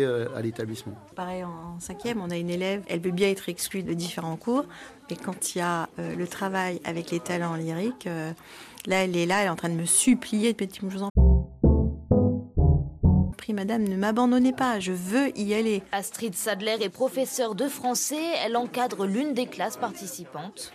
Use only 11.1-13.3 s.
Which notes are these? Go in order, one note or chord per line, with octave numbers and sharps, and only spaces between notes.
C2 C3 F3
D2 C3 E3 A3
G2 E3 G#3 B3
F1 D#2 C#3
F#1 F2 D3 F#3